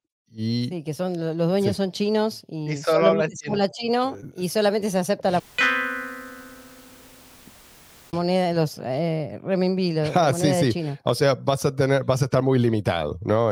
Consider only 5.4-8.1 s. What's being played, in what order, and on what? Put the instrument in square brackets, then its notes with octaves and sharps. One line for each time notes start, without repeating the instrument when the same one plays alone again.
[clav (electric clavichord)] B3 C4 B4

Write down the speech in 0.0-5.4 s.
y Sí, que son lo- los dueños Sí. son chinos y, Y solo hablan solamente se habla chino y solamente se acepta la